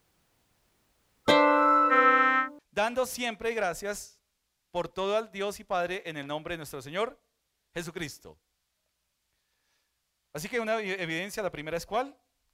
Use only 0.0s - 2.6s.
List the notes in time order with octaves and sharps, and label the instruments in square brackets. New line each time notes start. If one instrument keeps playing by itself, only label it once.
[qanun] D4 C5 E5 [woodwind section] B4 E6
[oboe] C4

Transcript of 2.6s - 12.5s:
Dando siempre gracias por todo al Dios y Padre en el nombre de nuestro Señor Jesucristo. Así que una evidencia, la primera es cuál?